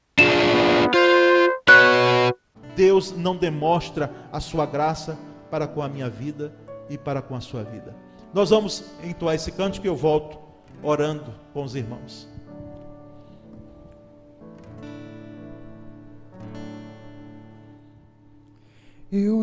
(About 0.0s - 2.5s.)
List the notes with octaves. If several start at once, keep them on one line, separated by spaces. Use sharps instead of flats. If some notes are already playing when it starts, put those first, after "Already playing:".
D4 F4 G#4 E7
B3
F4 C5
F#4 B4 C#5 F#6